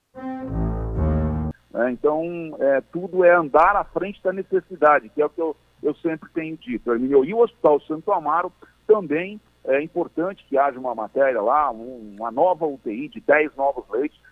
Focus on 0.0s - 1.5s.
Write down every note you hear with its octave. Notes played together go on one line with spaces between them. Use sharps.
C4
A1
D#2 A2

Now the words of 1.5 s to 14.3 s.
É, então, é, tudo é andar à frente da necessidade, que é o que eu, eu sempre tenho dito. E o Hospital Santo Amaro também é importante que haja uma matéria lá, um, uma nova UTI de 10 novos leitos.